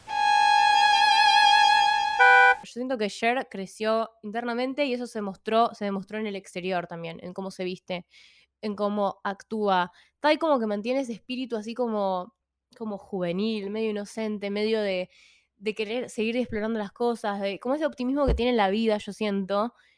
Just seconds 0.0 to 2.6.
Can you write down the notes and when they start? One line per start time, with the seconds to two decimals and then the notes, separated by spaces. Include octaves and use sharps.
0.13 G#5 A5
2.20 B4 G5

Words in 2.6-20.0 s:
Yo siento que Cher creció internamente y eso se mostró, se demostró en el exterior también, en cómo se viste en cómo actúa. Tai como que mantiene ese espíritu así como, como juvenil, medio inocente, medio de, de querer seguir explorando las cosas, de como ese optimismo que tiene la vida, yo siento.